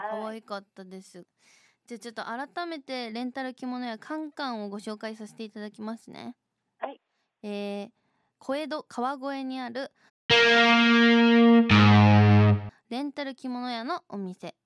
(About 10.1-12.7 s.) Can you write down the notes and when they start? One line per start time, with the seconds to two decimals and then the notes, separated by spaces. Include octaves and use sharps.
10.31 A#3
11.71 G#2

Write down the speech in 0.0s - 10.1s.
はい。可愛かったです。じゃあちょっと改めてレンタル着物やカンカンをご紹介させていただきますね。はい。えー、小江戸川越にある